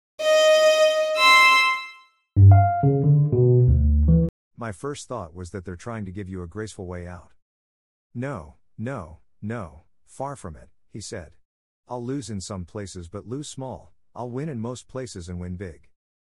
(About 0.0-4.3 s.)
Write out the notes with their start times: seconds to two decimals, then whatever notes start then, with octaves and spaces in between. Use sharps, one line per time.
0.21 D#5
1.17 C6 E6
2.37 G2
2.52 F5
2.83 C#3
3.04 D3
3.33 B2
3.68 D2
4.08 E3